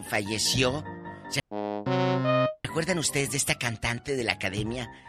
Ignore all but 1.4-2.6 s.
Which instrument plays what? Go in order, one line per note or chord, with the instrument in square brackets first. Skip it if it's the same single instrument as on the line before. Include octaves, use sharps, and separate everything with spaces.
[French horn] G#2
[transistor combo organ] C3 [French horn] F#3
[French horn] D#5